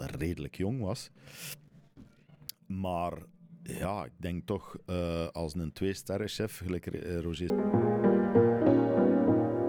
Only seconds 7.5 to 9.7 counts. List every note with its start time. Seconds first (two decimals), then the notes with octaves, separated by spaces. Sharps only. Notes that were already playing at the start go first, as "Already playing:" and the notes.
Already playing: G3 B3 G#4
7.58 G#3
7.74 A#2
7.81 G#3
8.04 G3 A#3
8.35 A#2 A#3
8.62 D#4
8.66 A#2 C#4
8.97 G3 B3
9.28 A#2 D#4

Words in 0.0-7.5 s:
redelijk jong was. Maar ja, ik denk toch uh, als een twee-sterren-chef, gelijk Roger